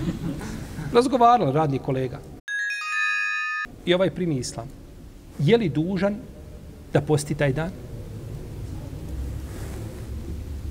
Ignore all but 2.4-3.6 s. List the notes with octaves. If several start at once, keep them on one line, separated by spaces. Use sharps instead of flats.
G#6
A#6
D#7
D#6
A6